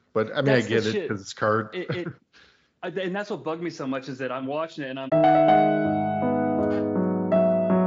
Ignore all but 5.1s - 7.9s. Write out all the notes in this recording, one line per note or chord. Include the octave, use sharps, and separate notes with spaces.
D#3 E5
F#5
E5
G#3 F#5
G#2
B3
G#2
F#3
F#3 E5
F#3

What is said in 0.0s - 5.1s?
But I mean, That's I the get it because it's Kurt. it, it I- and that's what bugged me so much is that I'm watching it and I'm